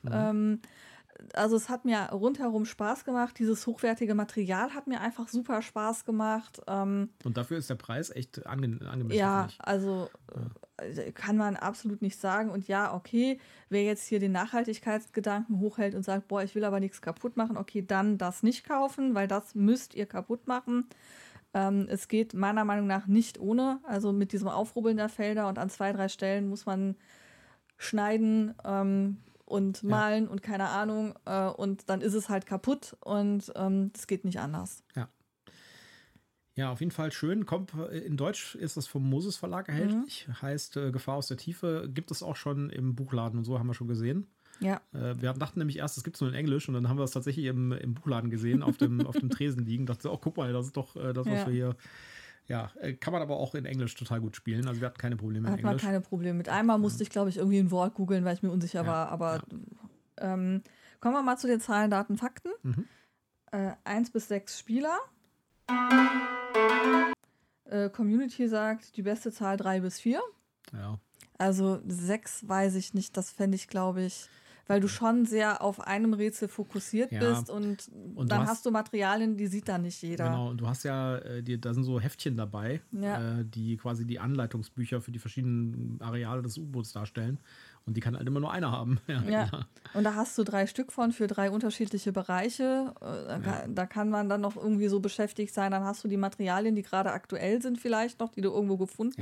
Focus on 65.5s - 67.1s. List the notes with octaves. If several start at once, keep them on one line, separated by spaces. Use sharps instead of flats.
B3
C4
B3
A3
B3
C4
E4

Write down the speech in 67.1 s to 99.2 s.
Äh, Community sagt, die beste Zahl drei bis vier. Ja. Also sechs weiß ich nicht. Das fände ich, glaube ich, weil du schon sehr auf einem Rätsel fokussiert Ja. bist und, Und dann hast- hast, du Materialien, die sieht dann nicht jeder. Genau, und du hast ja, äh, die, da sind so Heftchen dabei, Ja. äh, die quasi die Anleitungsbücher für die verschiedenen Areale des U-Boots darstellen. Und die kann halt immer nur einer haben. Ja, Ja, klar. und da hast du drei Stück von für drei unterschiedliche Bereiche. Äh, Da, kann, da kann man dann noch irgendwie so beschäftigt sein. Dann hast du die Materialien, die gerade aktuell sind, vielleicht noch, die du irgendwo gefunden